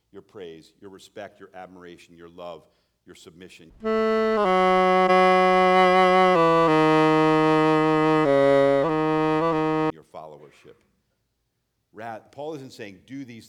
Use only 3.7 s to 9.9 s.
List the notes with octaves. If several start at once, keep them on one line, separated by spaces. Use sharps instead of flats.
A3
G#3
F#3
F#3
E3
D#3
C#3
E3
D#3
E3
D#3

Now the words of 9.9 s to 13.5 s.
your followership. Paul isn't saying do these